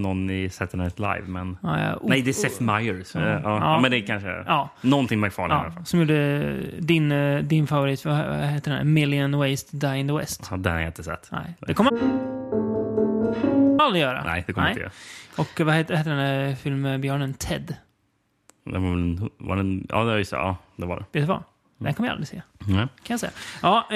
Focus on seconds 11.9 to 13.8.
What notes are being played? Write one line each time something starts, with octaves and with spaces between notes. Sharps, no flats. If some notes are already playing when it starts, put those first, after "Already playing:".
Already playing: A#3
C4
A3
A3
A3
A#3
C#4